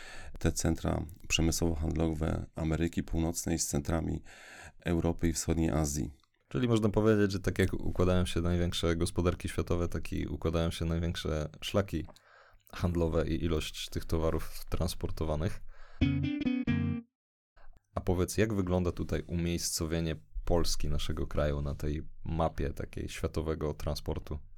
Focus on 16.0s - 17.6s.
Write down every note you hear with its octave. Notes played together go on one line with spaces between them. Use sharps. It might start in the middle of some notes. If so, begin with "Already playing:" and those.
F2 C#3 B3 C#4
C4 D4
D4
B3 C#4
F#2 D3 A#3 C4